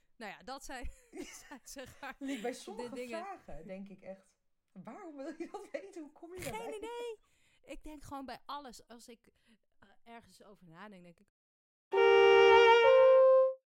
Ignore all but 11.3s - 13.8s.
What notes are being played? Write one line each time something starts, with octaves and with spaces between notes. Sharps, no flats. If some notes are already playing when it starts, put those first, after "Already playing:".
G4 A#4
C5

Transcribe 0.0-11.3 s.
Nou ja, dat zijn, zijn zeg maar... Liek bij sommige dingen. vragen, denk ik echt. Waarom wil je dat weten? Hoe kom je Geen daarbij? idee. Ik denk gewoon bij alles. Als ik uh, ergens over nadenk, denk ik...